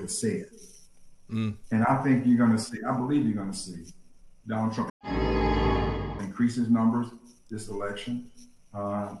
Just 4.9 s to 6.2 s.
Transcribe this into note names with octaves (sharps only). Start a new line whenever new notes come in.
A1 G2 B2 D3 D#3 G#4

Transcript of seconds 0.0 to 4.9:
to say it. Mm. And I think you're going to see, I believe you're going to see Donald Trump